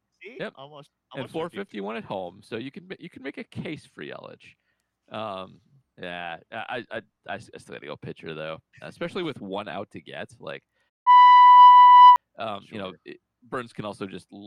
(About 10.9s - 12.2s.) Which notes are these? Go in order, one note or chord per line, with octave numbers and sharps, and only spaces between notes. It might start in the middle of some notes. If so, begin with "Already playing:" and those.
B5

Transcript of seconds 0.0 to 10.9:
Yep. Almost, almost and 451 at home, so you can you can make a case for Yelich. Um, Yeah, I I I, still got to go pitcher though, especially with one out to get. Like,